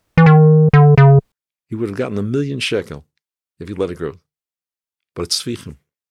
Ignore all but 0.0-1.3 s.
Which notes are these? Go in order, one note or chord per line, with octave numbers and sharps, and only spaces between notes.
E3
D#3
D3
C#3